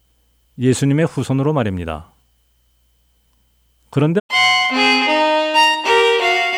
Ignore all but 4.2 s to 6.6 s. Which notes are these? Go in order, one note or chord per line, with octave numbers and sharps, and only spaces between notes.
F#5 C6
C4 G#4
D#4
A#5
G4 A#4
F#4 F5